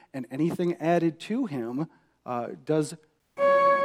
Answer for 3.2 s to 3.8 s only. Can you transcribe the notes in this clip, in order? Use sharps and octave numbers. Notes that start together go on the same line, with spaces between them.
C#5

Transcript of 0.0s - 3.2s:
and anything added to Him uh, does,